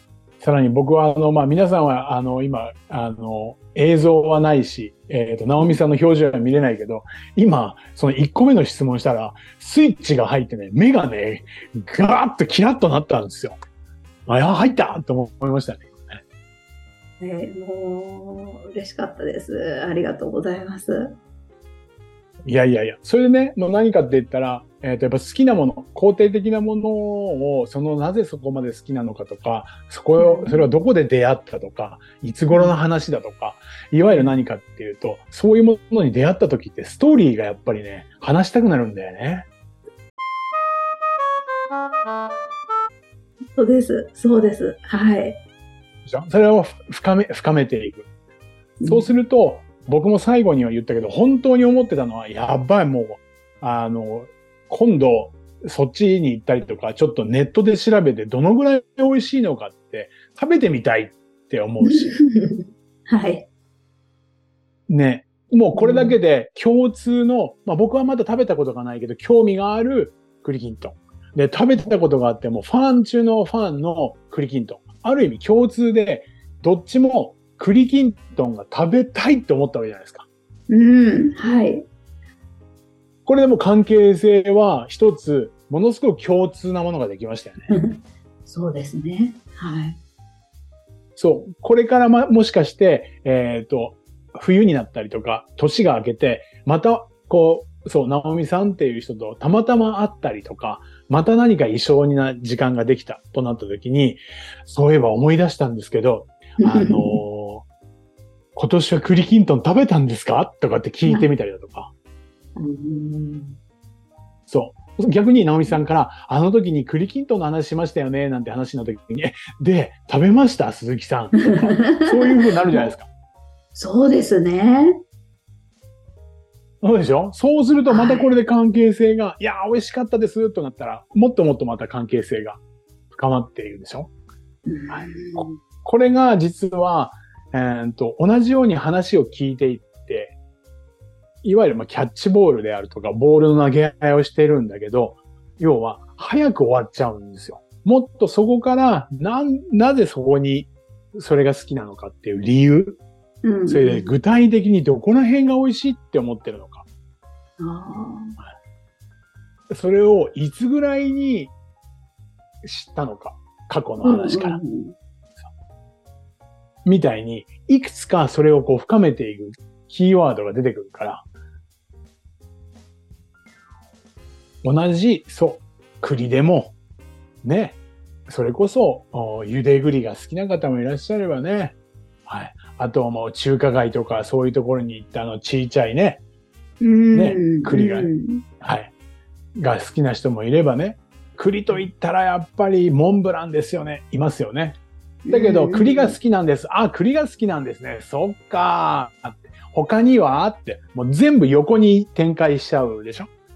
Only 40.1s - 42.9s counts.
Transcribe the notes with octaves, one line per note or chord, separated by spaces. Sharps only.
C6
D#5
D#5
C#5
C5
C#4
D#5
A3
D5
D6
A4